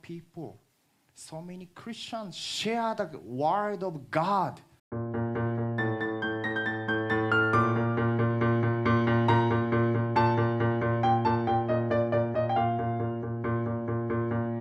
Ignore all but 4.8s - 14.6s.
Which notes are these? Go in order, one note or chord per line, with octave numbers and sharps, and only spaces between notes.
A#2
A#2
A#2
A#2
A2 A6
A2 A6
A2 G6
A2 A#6
G6
A2 A6
A2 G6
A2 A6
A2 F6
A#2 D6
A#2
A#2
A#2
A#2
A#2
A#2
A#2
A#2 A#5
A#2
A#2
A#2
A#2 A5
A#2
A#2
A#2
A#2 G5
A#2 A5
A#2 G5
A#2 D#5
A#2 D5
A#2 D5
A#2 D#5
G5
A#2 F5
A#2
A#2
A#2
A#2
A#2
A#2
A#2
A#2